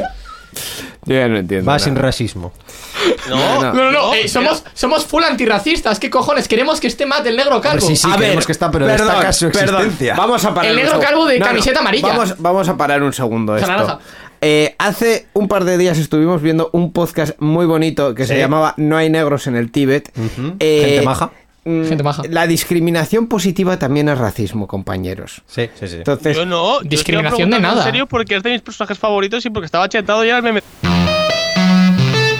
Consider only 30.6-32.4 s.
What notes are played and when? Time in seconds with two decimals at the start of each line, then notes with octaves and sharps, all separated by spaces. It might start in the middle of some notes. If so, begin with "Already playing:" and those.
30.84 F2
31.07 D#5
31.30 E5
31.56 F#3
31.98 C3
32.14 A4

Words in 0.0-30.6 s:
Yo ya no entiendo. Va nada. sin racismo. No, No, No, no, no, eh, somos, somos full antirracistas. ¿Qué cojones? Queremos que esté Matt el negro calvo. Hombre, sí, sí, A queremos ver, que está, pero perdón, destaca su perdón. existencia. Vamos a parar El negro calvo de camiseta amarilla. Vamos, vamos a parar un segundo esto. Eh, hace un par de días estuvimos viendo un podcast muy bonito que se llamaba No hay negros en el Tíbet. Eh, Gente maja. Mm, Gente maja. La discriminación positiva también es racismo, compañeros. Sí, sí, sí. Entonces, Yo no. yo Discriminación de nada. En serio, porque es de mis personajes favoritos y porque estaba chetado ya el meme